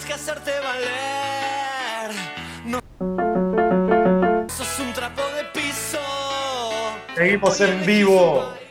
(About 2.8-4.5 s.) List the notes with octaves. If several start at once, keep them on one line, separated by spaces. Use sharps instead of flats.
F#3
A3 F4
F#3
A3 F4
F#3
A3 F4
F#3
A3 F4